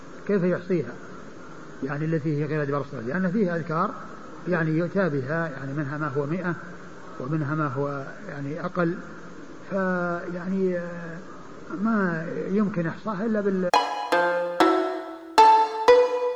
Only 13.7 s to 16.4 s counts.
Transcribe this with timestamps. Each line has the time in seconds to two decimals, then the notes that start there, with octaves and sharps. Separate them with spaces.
13.74 G#5 B5
14.12 F3
14.60 E4 F#4
15.38 A4
15.88 B4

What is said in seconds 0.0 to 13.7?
كيف يحصيها يعني التي هي غير أدبار الصلاة. لأن فيها أذكار يعني يؤتى بها يعني منها ما هو مئة ومنها ما هو يعني أقل. فيعني ما يمكن إحصائها إلا